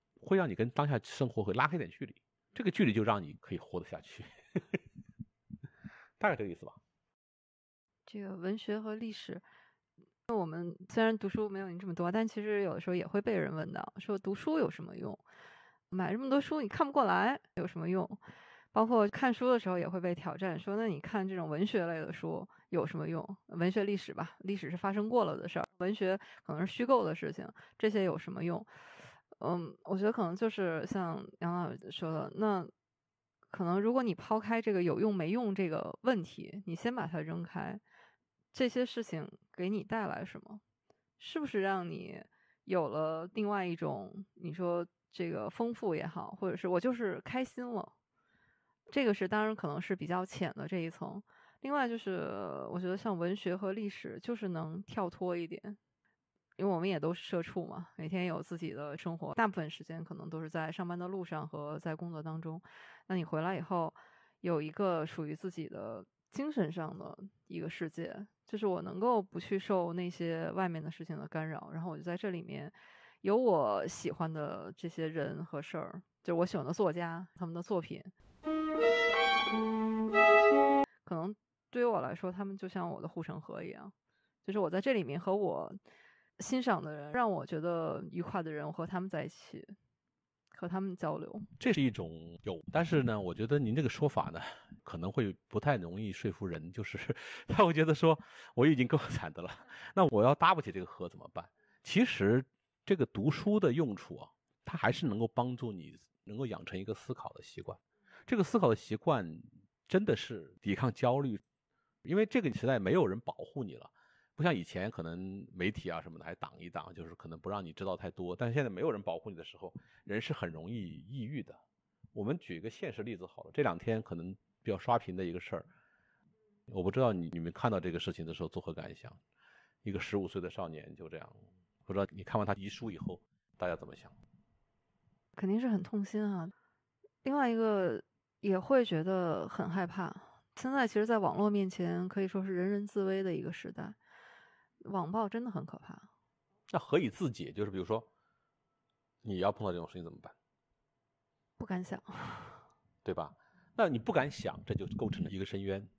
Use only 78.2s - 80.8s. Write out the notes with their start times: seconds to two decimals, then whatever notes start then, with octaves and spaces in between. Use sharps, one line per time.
78.45 D#4
78.78 A#4 E5
79.16 G5 C#6
79.50 A3
80.11 G#4 E5
80.51 C#4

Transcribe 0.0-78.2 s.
会让你跟当下生活会拉开点距离，这个距离就让你可以活得下去。大概这个意思吧。这个文学和历史，那我们虽然读书没有你这么多，但其实有的时候也会被人问到，说读书有什么用？买这么多书，你看不过来有什么用？包括看书的时候也会被挑战，说那你看这种文学类的书有什么用？文学历史吧，历史是发生过了的事儿，文学可能是虚构的事情，这些有什么用？嗯，我觉得可能就是像杨老师说的，那可能如果你抛开这个有用没用这个问题，你先把它扔开，这些事情给你带来什么？是不是让你有了另外一种你说？这个丰富也好，或者是我就是开心了，这个是当然可能是比较浅的这一层。另外就是，我觉得像文学和历史，就是能跳脱一点，因为我们也都是社畜嘛，每天有自己的生活，大部分时间可能都是在上班的路上和在工作当中。那你回来以后，有一个属于自己的精神上的一个世界，就是我能够不去受那些外面的事情的干扰，然后我就在这里面。有我喜欢的这些人和事儿，就是我喜欢的作家他们的作品，